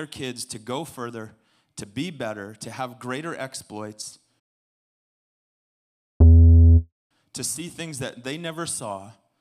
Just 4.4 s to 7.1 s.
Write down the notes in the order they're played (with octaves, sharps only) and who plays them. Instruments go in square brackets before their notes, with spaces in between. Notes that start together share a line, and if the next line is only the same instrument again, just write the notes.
[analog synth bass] E2